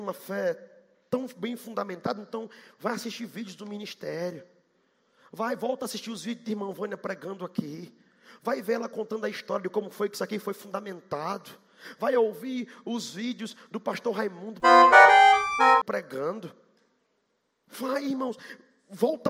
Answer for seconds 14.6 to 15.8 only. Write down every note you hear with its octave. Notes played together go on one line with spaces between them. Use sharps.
B3 F4 C5 B5
G4 A#4 B4 D5 D#5 F#5
G#4 G5
D6
C4 A#4 G#5